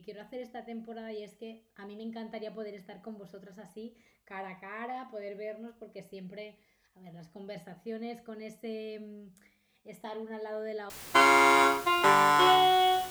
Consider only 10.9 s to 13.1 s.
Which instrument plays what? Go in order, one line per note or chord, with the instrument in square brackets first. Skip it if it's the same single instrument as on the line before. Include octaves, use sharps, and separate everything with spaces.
[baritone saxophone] C#3 [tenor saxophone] F4
[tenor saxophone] F4
[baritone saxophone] D3 [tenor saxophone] G3
[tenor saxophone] F#4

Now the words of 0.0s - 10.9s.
quiero hacer esta temporada y es que a mí me encantaría poder estar con vosotras así, cara a cara, poder vernos, porque siempre, a ver, las conversaciones con ese mm, estar una al lado de la